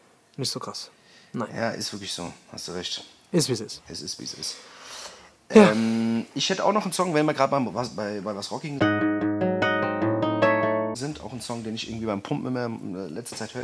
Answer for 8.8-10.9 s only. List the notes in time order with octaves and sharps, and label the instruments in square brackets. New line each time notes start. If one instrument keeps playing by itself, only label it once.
[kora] G#2 D#5 F#5
G#2
G#2
F#3
D#4 D#5 F#5
C4
A2
D#4
A3 C#5 E5
A3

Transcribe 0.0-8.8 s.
nicht so krass. Nein. ja, ist wirklich so. Hast du recht. Ist wie es ist. Es ist, wie es ist. Ja. Ähm, ich hätte auch noch einen Song, wenn wir gerade was- bei, bei was Rockigen